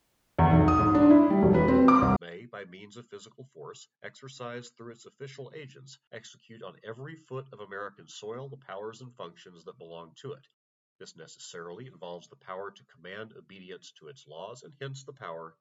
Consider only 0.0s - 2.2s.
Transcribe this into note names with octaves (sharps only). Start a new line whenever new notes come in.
E2
B1
D#6
G#2
D4
E4
G3
E1
B4
C4
D6
C2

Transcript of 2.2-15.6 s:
may, by means of physical force, exercised through its official agents, execute on every foot of American soil the powers and functions that belong to it, this necessarily involves the power to command obedience to its laws and hence the power